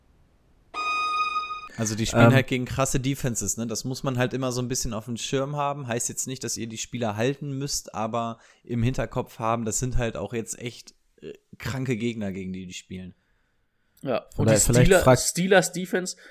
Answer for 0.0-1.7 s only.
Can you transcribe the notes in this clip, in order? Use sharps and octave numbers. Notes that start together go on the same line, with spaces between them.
D#6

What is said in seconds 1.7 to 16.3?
Also die spielen Ähm, halt gegen krasse Defenses, ne? Das muss man halt immer so ein bisschen auf dem Schirm haben. Heißt jetzt nicht, dass ihr die Spieler halten müsst, aber im Hinterkopf haben, das sind halt auch jetzt echt kranke Gegner, gegen die die spielen. Ja, und die Vielleicht- vielleicht Steelers, Defense